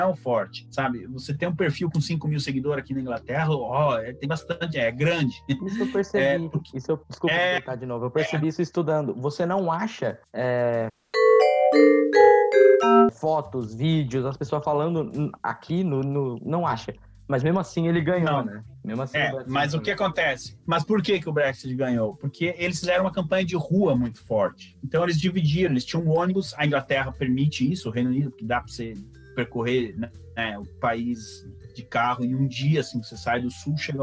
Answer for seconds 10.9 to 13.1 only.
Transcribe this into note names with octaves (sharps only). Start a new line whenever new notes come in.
A4 B4 C#6
C5 D5 F#5
D4 A4 A#4 C5
G#4 A#4 B4 G#5
G4 G#4 C5
A#3 G4 F5 E6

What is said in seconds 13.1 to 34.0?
fotos, vídeos, as pessoas falando aqui no, no, Não acha. Mas mesmo assim ele ganhou, não. né? Mesmo assim, é, mas o que acontece? Mas por que, que o Brexit ganhou? Porque eles fizeram uma campanha de rua muito forte. Então eles dividiram, eles tinham um ônibus, a Inglaterra permite isso, o Reino Unido, que dá para você percorrer né, o país de carro em um dia, assim, você sai do sul, chega